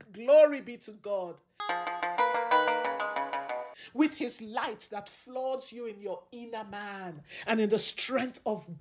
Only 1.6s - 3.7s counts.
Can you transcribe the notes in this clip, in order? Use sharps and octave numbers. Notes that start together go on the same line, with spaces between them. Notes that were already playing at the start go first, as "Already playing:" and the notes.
Already playing: G#4
F3
F3
F3
A#3 B4
A#3
D#3 B4
A#3
C#3
G#3
C#3
C#3
B2